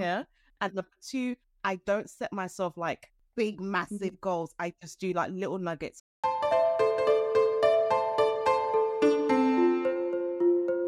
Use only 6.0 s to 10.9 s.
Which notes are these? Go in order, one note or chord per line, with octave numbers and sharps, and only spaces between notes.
C5 A5
D5
C5 E5
A4 C5
C5
A4 D5
A4 C5
D5 E5
C5 A5
A4 D5
C5 A5
A4
D4 A4
C4 A5
F4
C5
C5
F4
C5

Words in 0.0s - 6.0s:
yeah, and number two, I don't set myself like big, massive mm-hmm. goals. I just do like little nuggets.